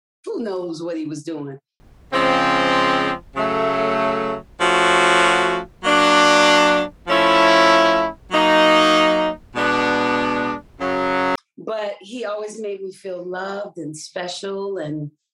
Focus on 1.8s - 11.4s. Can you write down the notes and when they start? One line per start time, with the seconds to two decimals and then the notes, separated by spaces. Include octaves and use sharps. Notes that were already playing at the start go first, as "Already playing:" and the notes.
2.12 C#3 F3 G#3 C4
3.36 C#3 F#3 A3
4.60 F3 A3 C#4 F#4
5.84 F#3 A#3 D4
7.07 F3 A3 C#4 E4
8.31 F#3 A#3 D#4
9.55 B2 G#3 B3 D4
10.79 F#2 C#3 F#3